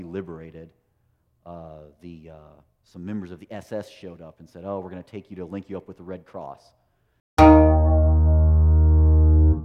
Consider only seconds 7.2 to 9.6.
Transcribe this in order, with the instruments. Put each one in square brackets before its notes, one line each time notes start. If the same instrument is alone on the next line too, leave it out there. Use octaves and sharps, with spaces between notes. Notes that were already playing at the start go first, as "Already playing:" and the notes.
[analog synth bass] D#2 [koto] D#3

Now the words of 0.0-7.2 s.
liberated, uh, the, uh, some members of the SS showed up and said, Oh, we're going to take you to link you up with the Red Cross.